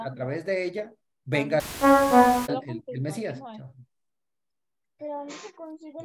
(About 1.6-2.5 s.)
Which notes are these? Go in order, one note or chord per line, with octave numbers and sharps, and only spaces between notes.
C#4
B3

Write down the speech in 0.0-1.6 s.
a través de ella venga